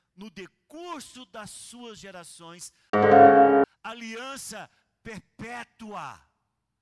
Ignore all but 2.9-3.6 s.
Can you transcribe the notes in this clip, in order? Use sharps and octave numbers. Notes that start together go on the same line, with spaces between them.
G#2
D3
C#3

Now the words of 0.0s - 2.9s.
no decurso das suas gerações,